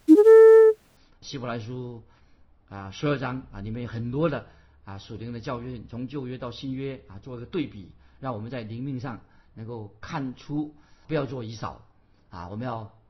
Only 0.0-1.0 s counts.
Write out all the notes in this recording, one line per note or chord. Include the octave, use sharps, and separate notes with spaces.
D#4
G#4
A4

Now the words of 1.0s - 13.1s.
希伯来书啊十二章啊里面有很多的啊属灵的教训，从旧约到新约啊做一个对比，让我们在灵命上能够看出不要做以扫啊，我们要。